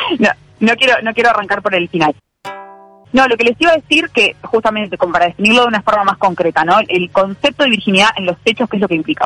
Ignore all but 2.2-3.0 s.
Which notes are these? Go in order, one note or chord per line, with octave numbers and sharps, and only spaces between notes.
G3 E4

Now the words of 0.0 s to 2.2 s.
No, no quiero, no quiero arrancar por el final.